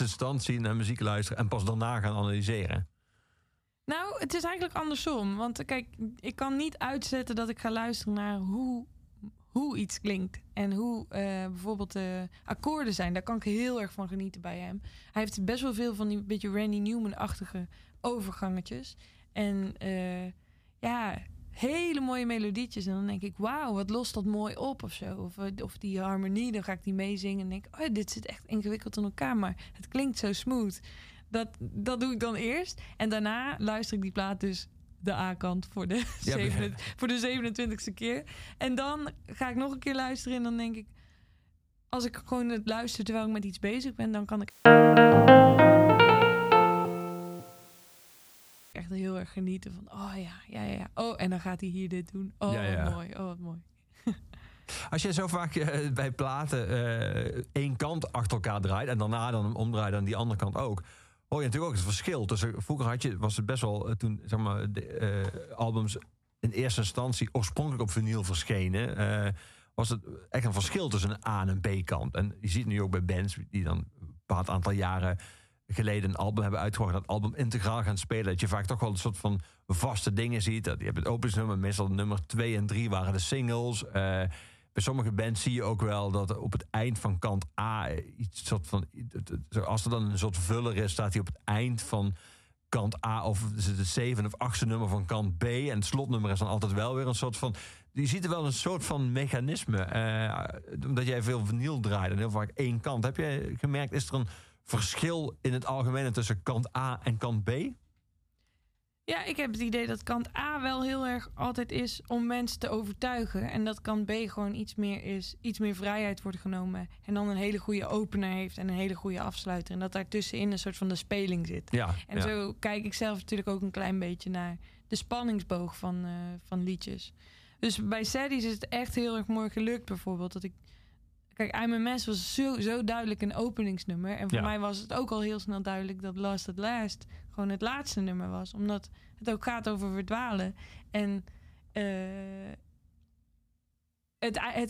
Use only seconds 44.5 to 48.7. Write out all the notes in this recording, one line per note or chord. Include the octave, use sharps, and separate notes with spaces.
D#3 A#3
A#3
A1
C4
F3 D#4
A4
A#4
A#1 A4
A#4
F3 A4